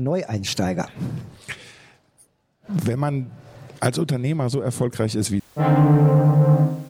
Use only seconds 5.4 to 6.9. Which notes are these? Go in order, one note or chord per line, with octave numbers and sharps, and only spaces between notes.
D3 D#3 C4